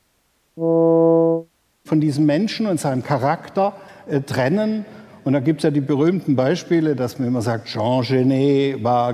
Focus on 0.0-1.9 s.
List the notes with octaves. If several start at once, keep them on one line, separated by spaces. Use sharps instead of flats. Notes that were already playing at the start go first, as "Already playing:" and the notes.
E3